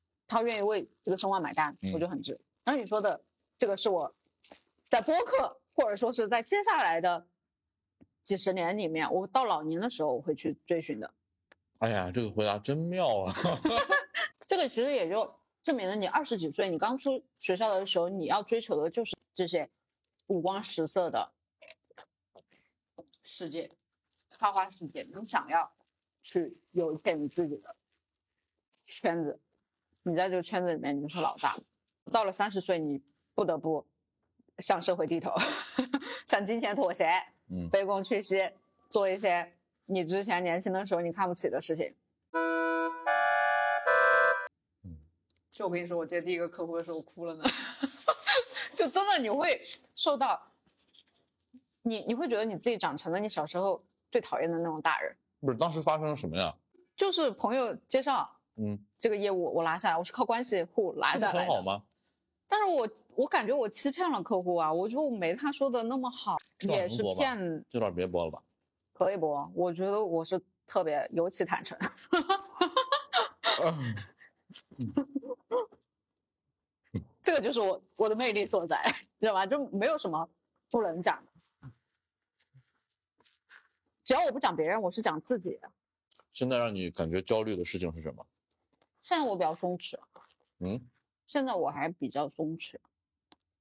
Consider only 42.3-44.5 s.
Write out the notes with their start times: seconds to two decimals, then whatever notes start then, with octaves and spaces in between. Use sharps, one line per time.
42.34 E4 B4
43.06 D5 F5 F#5 G#5
43.86 B4 C5 D5 E5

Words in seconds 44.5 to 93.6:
嗯，就我跟你说，我接第一个客户的时候我哭了呢，就真的你会受到，你你会觉得你自己长成了你小时候最讨厌的那种大人，不是，当时发生了什么呀？就是朋友介绍嗯，这个业务我拿下来，我是靠关系户拿下来的。很好吗？但是我我感觉我欺骗了客户啊，我就没他说的那么好，也是骗这段别播了吧？可以播？我觉得我是特别尤其坦诚。这个就是我我的魅力所在，知道吧？就没有什么不能讲的，只要我不讲别人，我是讲自己。现在让你感觉焦虑的事情是什么？现在我比较松弛，嗯，现在我还比较松弛，